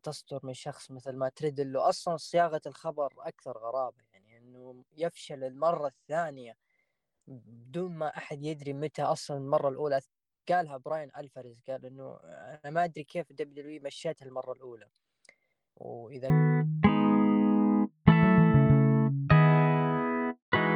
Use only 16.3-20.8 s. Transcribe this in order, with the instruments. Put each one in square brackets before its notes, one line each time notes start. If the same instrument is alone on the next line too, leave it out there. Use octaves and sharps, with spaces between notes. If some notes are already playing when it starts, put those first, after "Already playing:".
Already playing: [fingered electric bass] D#3 [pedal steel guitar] B3 F#4 A4
[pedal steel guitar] G#3 B3 D#4
[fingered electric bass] E3 [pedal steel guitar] A3 E4 A4 E5
[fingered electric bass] F#3
E3
C#3
C#3
[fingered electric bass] D#3 [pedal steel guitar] B3 E4 G#4 D#5
[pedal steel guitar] E3 G#3 D#4 F#4 B4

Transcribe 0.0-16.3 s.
تصدر من شخص مثل ما تريدل أصلا صياغة الخبر أكثر غرابة يعني إنه يفشل المرة الثانية بدون ما أحد يدري متى أصلا المرة الأولى. قالها براين ألفاريز قال إنه أنا ما أدري كيف WWE مشيتها المرة الأولى وإذا